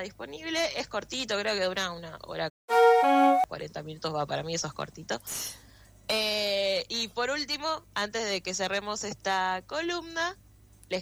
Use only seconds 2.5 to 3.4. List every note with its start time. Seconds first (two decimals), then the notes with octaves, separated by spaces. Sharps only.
2.70 A#4 F#5
3.03 C#4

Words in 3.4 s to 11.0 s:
40 minutos, va, para mí eso es cortito. Eh, y por último, antes de que cerremos esta columna, les